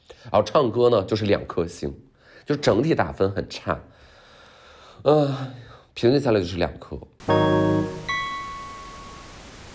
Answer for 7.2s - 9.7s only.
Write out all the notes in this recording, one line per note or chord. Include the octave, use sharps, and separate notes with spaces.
G#1 D#3 F#3 D#4 C#5 G#6
C#6 B6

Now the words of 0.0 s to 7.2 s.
然后唱歌呢，就是两颗星，就整体打分很差。呃，平均下来就是两颗。